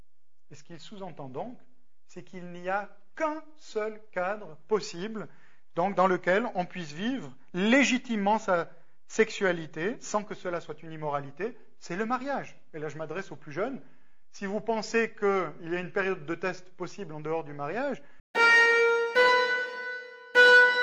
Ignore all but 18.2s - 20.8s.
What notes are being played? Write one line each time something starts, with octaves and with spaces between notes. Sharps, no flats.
A#4
B4
B4